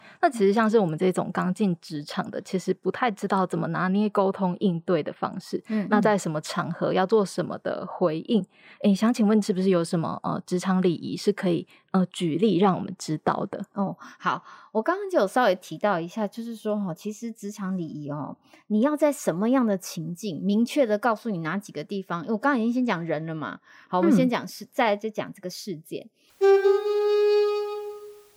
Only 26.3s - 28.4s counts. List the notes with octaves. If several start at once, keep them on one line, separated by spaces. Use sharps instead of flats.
G4
G#4
G#4